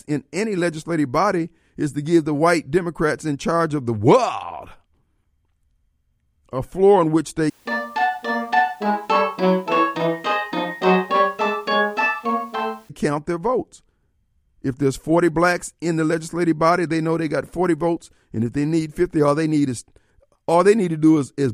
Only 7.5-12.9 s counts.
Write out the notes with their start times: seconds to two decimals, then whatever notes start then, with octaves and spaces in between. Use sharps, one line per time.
7.67 A#3 D5
7.96 F#5 A5
8.24 A#3 D5
8.52 F#5 A5
8.81 G#3 E4
9.10 G3 A4 C#5
9.39 F#3 E4
9.67 E3 A4 C#5
9.96 E3 D#4
10.24 G#4 C5 D#5
10.53 F3 D#4
10.82 F#3 G#4 C5 D#5
11.10 G3 C#5
11.39 G#3 E5 A5 D6
11.67 G#3 C#5
11.97 E5 A5 D6
12.25 A#3 C#5
12.54 A3 E5 G5 C6